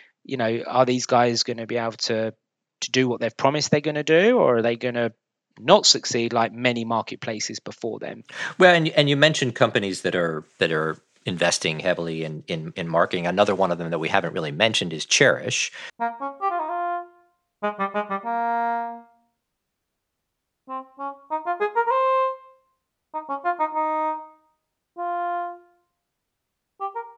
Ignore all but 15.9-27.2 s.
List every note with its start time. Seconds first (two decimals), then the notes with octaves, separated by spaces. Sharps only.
16.00 A#3
16.21 C#4
16.41 G4
16.50 F4
16.59 D#4
16.69 F4
17.63 G#3
17.79 G3
17.95 G#3
18.10 G3
18.25 A#3
20.69 C4
20.99 C#4
21.31 D#4
21.46 F4
21.60 G#4
21.76 A#4
21.87 A#4
21.91 C5
23.14 D#4
23.29 C#4
23.45 F4
23.59 D#4
23.74 D#4
24.98 F4
26.80 G4
26.95 A#4